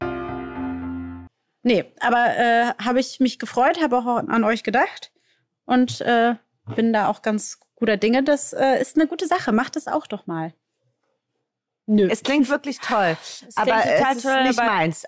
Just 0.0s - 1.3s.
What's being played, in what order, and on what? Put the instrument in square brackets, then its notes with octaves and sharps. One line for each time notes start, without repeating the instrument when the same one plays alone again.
[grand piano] C2 F4
C2
F2
F2